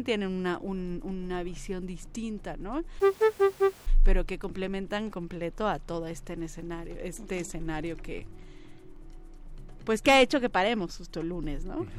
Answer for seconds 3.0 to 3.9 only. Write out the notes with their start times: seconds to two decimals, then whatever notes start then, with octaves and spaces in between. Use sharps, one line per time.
3.02 G4
3.21 A4
3.40 G4
3.60 G4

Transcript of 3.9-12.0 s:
Pero que complementan completo a todo este escenario, este escenario que, pues que ha hecho que paremos justo el lunes, ¿no?